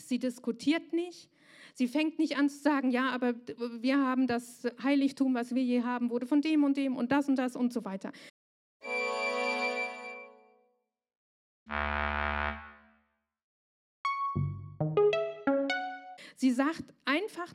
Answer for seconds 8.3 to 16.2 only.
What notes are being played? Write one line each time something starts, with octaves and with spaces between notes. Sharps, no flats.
A3 B3 C#5 D7
D2
C#6
G1
D#3
G#4
E5
C#4
F#5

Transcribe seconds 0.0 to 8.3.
sie diskutiert nicht. Sie fängt nicht an zu sagen, ja, aber wir haben das Heiligtum, was wir je haben, wurde von dem und dem und das und das und so weiter.